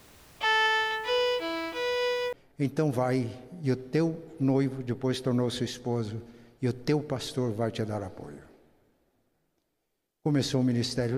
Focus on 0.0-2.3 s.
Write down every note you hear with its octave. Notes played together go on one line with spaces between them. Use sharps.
A4
B4
E4
B4